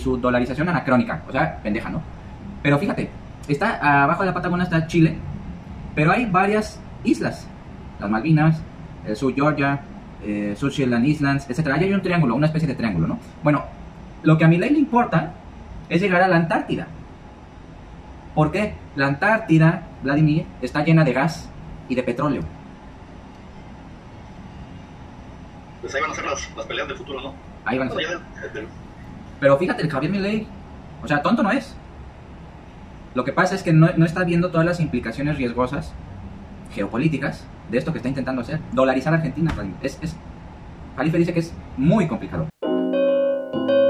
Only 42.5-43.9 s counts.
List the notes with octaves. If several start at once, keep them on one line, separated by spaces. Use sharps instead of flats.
F#3 C4 D#4 A4 C5
C5
C#5
C5
A2 E3 C4 E4 C5
C#5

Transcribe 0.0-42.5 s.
su dolarización anacrónica. O sea, pendeja, ¿no? Pero fíjate, está abajo de la Patagonia está Chile, pero hay varias islas. Las Malvinas, el Sur Georgia, eh, Shetland Islands, etc. Ahí hay un triángulo, una especie de triángulo, ¿no? Bueno, lo que a Milei le importa es llegar a la Antártida. ¿Por qué? La Antártida, Vladimir, está llena de gas y de petróleo. Pues ahí van a ser las, las peleas del futuro, ¿no? Ahí van a ser. del- Pero fíjate, el Javier Milei, o sea, tonto no es. Lo que pasa es que no, no está viendo todas las implicaciones riesgosas geopolíticas de esto que está intentando hacer. Dolarizar a Argentina, Vladimir. Es, es, Jalife dice que es muy complicado